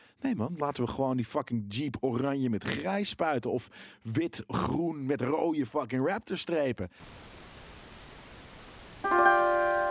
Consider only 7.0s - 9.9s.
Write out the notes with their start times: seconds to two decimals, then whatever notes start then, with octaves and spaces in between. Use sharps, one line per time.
9.04 G4
9.11 F4
9.18 D5
9.25 G5